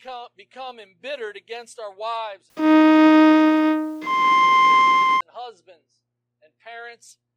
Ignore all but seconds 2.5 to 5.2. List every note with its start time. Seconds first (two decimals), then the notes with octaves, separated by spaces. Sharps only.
2.60 D#4
4.08 C6